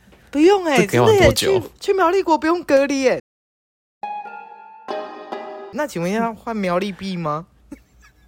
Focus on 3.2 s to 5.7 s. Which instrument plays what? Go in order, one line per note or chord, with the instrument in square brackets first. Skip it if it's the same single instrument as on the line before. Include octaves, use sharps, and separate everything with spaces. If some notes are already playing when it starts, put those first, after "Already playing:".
[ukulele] G#5
A#4 A5
[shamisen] C4 G#4 [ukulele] D#4 D#5
[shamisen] G4 G#4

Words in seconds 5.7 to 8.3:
那请问一下，换苗栗币吗？